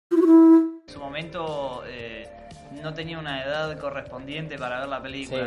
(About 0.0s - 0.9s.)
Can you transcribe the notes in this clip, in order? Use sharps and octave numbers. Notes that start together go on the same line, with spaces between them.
F4
E4
F#4
E4